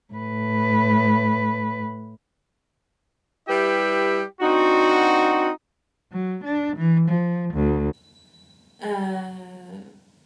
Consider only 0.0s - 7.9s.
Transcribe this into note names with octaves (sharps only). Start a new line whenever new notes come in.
A2 B4
G3 E4 G4 B4 E5
C4 D4 D#4 F#4
F#3
D4
E3
F3
D2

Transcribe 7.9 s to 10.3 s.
Euh,